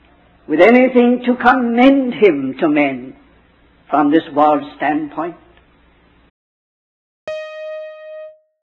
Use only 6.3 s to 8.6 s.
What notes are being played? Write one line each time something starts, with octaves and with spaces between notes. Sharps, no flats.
D#5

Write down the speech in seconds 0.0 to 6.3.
with anything to commend him to men from this world's standpoint.